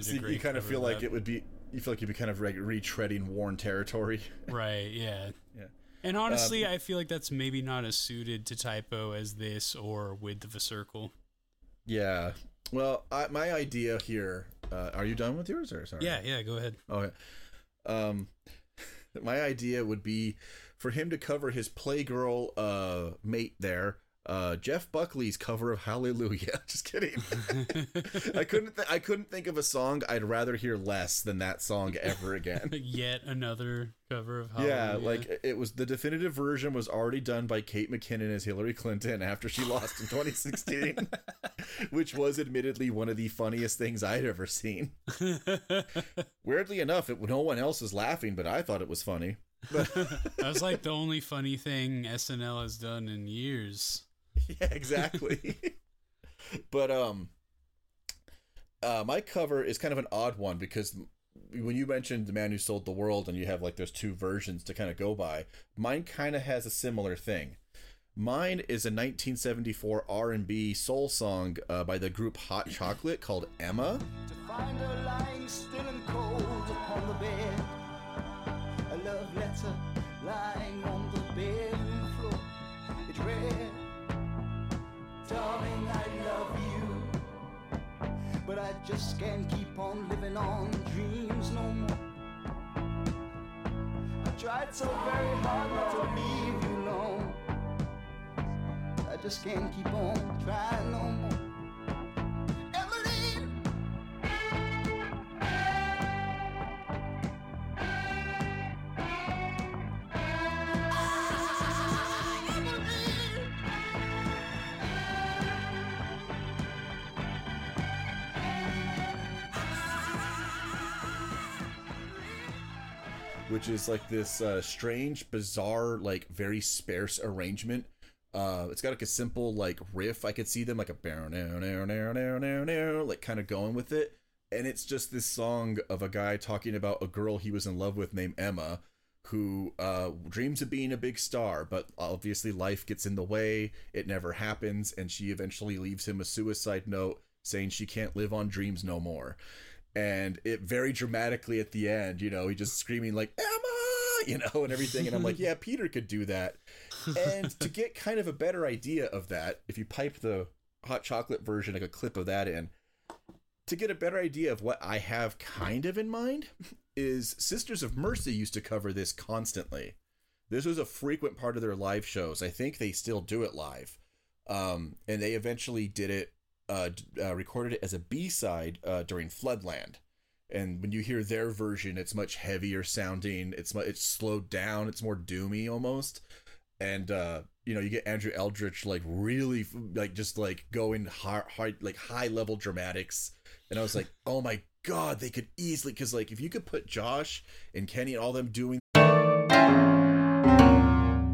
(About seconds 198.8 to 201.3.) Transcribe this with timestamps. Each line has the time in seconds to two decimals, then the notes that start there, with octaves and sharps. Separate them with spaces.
198.95 D#3 E3 A3 D5 C#7 E7
199.50 C#4 E4 F4 C5 G5 A#6
199.68 G#1 G#2 E3
200.44 D2 G#2 C3 C4
200.59 A#2 F#3 C4 F#5